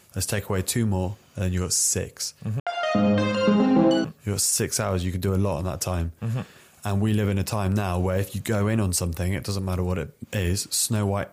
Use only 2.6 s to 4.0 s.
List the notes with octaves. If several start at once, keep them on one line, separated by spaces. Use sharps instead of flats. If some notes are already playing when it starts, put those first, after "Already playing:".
F5
D#5
G#2
C5
F6
G#3
C4
E3
F#6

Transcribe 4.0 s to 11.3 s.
You've got six hours. You could do a lot in that time. Mm-hmm. And we live in a time now where if you go in on something, it doesn't matter what it is. Snow White.